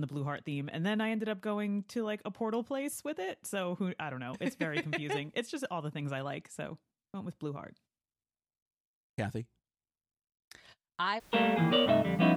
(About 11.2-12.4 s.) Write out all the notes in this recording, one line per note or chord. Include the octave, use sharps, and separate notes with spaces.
G3 A3 A#3 A4 A#4
D#3 E3 F#3 A#3 G#4
B3 A#4 C#5 D5
G2 C3 A3 D#4 A4 E5
F2 D3 G3
F3 G3 B3 C#4 D#4 E4